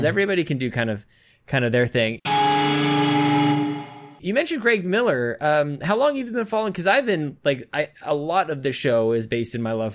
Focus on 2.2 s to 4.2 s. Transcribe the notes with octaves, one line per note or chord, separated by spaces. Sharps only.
D3 G#4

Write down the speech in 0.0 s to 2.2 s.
Mm. Everybody can do kind of kind of their thing.